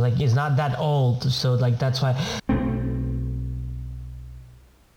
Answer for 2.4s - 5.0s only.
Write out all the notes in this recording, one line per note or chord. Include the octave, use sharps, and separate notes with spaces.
B1 A3 C4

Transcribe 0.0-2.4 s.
Like, it's not that old, so like that's why.